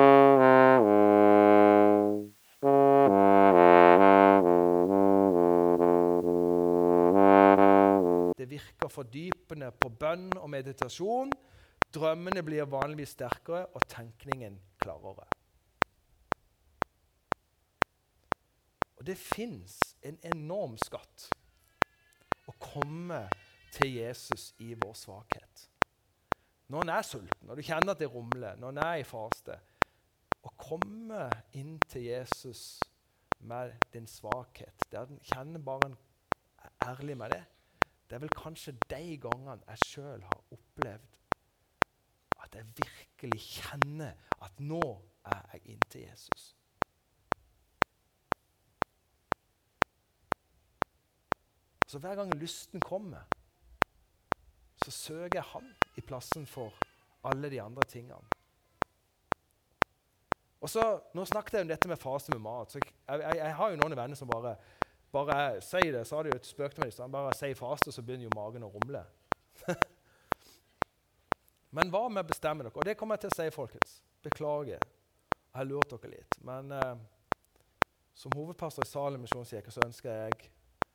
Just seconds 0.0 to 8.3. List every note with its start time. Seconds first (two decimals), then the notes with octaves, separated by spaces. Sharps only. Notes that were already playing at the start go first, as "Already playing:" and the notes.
Already playing: C#3
0.38 C3
0.83 G#2
2.63 C#3
3.08 G2
3.52 F2
3.98 G2
4.43 F2
4.88 G2
5.33 F2
5.78 F2
6.23 F2
7.12 G2
7.57 G2
8.02 F2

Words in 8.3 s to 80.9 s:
Det virker fordypende på bønn og meditasjon. Drømmene blir vanligvis sterkere, og tenkningen klarere. Og det fins en enorm skatt å komme til Jesus i vår svakhet. Når en er sulten, når du kjenner at det rumler, når en er i faste Å komme inn til Jesus med din svakhet, der en kjenner bare en ærlig med det, det er vel kanskje de gangene jeg sjøl har opplevd at jeg virkelig kjenner at nå er jeg inntil Jesus. Så hver gang lysten kommer, så søker jeg Han i plassen for alle de andre tingene. Og så, Nå snakket jeg om dette med fase med mat. så Jeg, jeg, jeg har jo noen venner som bare bare sier det. Så har de jo et spøk til meg. Bare sier faste, så begynner jo magen å rumle. Men hva med å bestemme dere? Og det kommer jeg til å si, folkens. Beklager. Jeg har lurt dere litt. Men eh, som hovedpastor i Salem misjonskirke så ønsker jeg